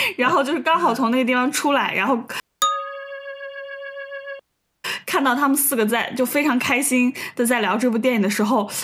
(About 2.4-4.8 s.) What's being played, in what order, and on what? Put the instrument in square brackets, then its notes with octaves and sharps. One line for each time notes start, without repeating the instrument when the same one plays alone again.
[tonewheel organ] C#5 [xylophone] D#6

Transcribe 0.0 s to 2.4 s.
然后就是刚好从那个地方出来，然后